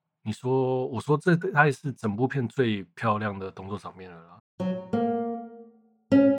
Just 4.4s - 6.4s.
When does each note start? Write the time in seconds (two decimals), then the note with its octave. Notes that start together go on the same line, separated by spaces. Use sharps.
4.60 F#3
4.93 A#3
6.12 C#4